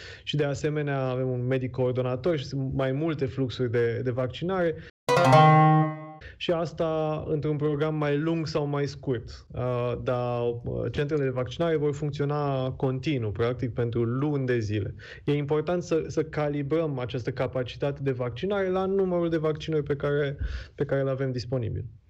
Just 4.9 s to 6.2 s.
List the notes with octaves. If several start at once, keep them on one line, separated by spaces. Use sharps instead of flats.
B3
F3
C3
D#3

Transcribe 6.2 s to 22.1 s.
și asta într-un program mai lung sau mai scurt. Uh, dar uh, centrele de vaccinare vor funcționa continuu, practic pentru luni de zile. E important să, să calibrăm această capacitate de vaccinare la numărul de vaccinuri pe care, pe care le avem disponibil.